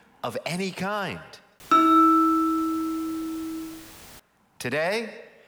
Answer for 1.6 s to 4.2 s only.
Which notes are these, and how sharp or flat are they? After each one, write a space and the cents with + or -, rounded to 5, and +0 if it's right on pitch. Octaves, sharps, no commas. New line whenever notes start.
E4 -40 E6 +5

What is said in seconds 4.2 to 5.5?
Today,